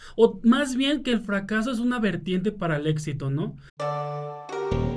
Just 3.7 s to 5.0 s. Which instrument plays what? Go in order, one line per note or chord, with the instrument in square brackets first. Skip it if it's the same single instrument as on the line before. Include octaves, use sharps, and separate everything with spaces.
[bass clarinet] D3 [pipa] A4 D5
[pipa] F#4 A#4 [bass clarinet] G4
[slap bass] D#1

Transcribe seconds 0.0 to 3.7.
o más bien que el fracaso es una vertiente para el éxito, ¿no?